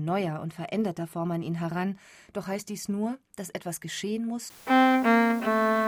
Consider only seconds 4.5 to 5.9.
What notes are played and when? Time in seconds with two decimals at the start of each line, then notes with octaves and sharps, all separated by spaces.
4.68 C4
5.05 A#3
5.42 A3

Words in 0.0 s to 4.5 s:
neuer und veränderter Form an ihn heran, doch heißt dies nur, dass etwas geschehen muss,